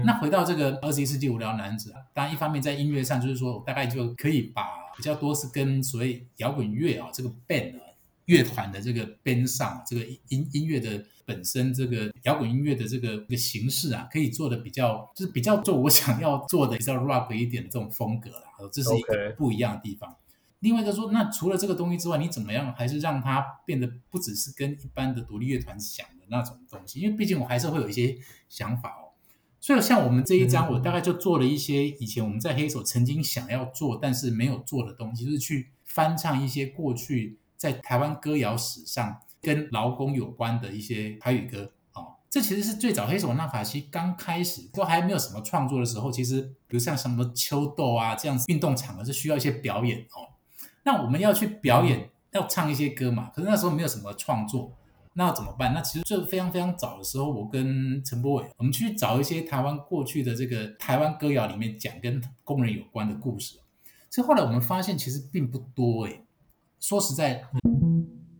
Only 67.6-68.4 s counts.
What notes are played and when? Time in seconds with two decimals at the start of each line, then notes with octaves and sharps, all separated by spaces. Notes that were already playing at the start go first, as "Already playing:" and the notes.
67.65 A#3
67.73 C#3
67.82 E3